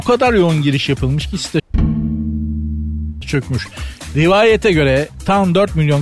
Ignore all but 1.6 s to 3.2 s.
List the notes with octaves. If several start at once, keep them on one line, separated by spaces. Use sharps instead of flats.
D#2 A3